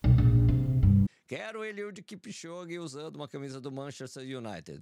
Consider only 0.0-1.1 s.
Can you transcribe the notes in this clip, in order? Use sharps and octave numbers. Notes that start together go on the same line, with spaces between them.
B1
A#1
C3
G2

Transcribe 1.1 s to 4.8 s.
quero Eliud Kipchoge usando uma camisa do Manchester United.